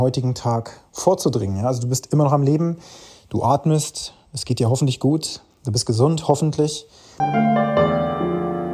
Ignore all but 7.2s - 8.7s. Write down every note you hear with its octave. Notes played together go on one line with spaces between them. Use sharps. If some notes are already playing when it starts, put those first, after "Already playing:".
Already playing: D3 G5
A3 F5
D5
E2 D5
F3